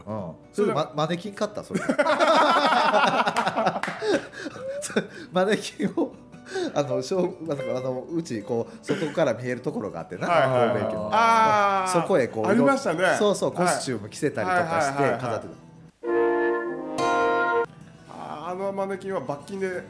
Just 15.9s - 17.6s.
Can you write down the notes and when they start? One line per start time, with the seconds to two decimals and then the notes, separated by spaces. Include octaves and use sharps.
16.04 A3 D4 F4 A#4
16.68 E2 D#3 C4
16.98 F4 A#4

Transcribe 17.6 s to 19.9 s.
あーあのマネキンは罰金で。